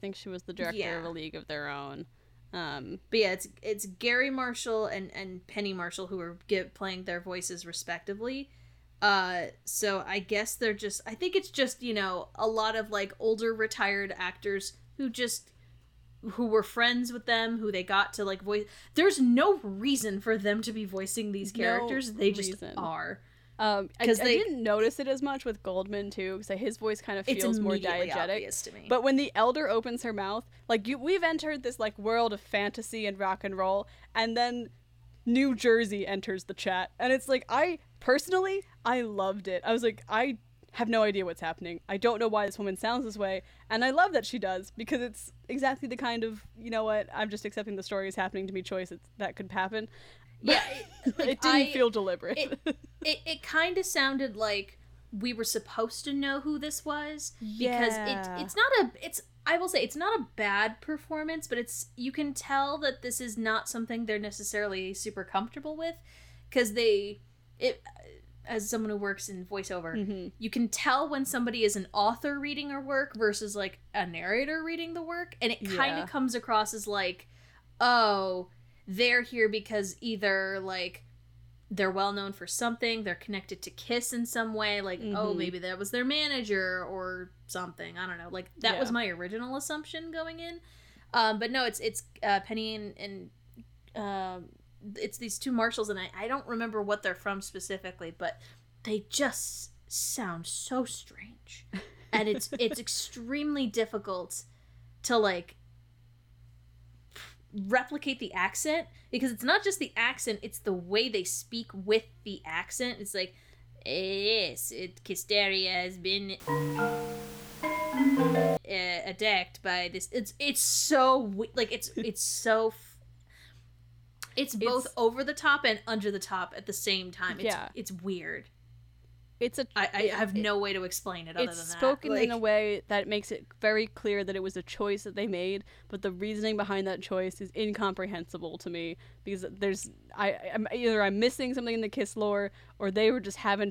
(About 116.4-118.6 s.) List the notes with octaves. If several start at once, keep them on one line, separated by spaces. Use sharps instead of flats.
D3 D4
G#3 A#4 A5
D#4 D#5 B5
C4 C#4
E3 A#4 B4 G5 C6
A#4 C#5 D#5 E5 F#5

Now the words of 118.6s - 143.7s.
uh, attacked by this it's it's so like it's it's so it's both it's, over the top and under the top at the same time. It's, yeah, it's weird. It's a. I, I have it, no way to explain it. Other it's than spoken like, in a way that makes it very clear that it was a choice that they made, but the reasoning behind that choice is incomprehensible to me because there's I I'm, either I'm missing something in the Kiss lore or they were just having